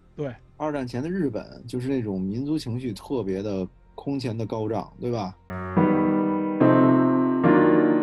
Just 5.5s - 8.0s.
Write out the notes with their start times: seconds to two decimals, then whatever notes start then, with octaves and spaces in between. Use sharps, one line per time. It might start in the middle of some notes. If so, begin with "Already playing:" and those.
Already playing: F#2 F#3
5.77 D#3 G3 B3
6.60 C3 F3 A3 C4 D#4
7.43 D#3 F#3 A#3 D4 F4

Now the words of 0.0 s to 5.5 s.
对，二战前的日本就是那种民族情绪特别的空前的高涨，对吧？